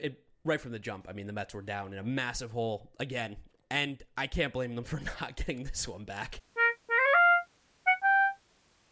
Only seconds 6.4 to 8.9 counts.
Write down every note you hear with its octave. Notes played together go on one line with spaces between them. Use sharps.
A#4
A#4
C5
C#5
F5
F#5
G5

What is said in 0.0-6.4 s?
It right from the jump. I mean, the Mets were down in a massive hole again, and I can't blame them for not getting this one back.